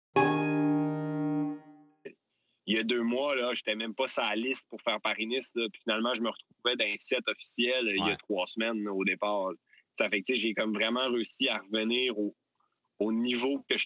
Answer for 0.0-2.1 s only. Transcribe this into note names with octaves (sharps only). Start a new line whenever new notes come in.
D#3 D4 G4 G#5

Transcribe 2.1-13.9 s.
a- il y a deux mois, là, j'étais même pas sur la liste pour faire Paris-Nice. Puis finalement, je me retrouvais dans un set officiel euh, il y a trois semaines là, au départ. Ça fait que, tu sais, j'ai comme vraiment réussi à revenir au, au niveau que je suis